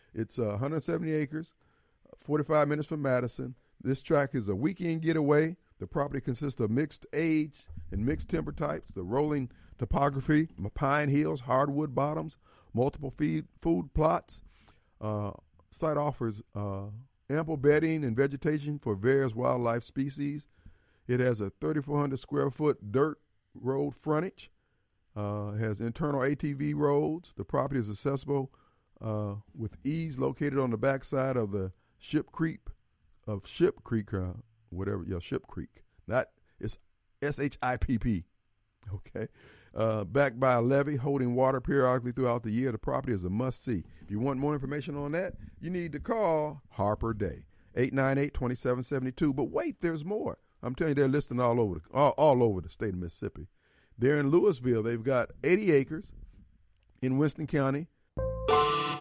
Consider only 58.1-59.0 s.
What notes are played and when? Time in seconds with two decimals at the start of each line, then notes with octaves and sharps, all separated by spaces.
58.17 A1 C5
58.48 D3 E3 A4 F#5 C6 D6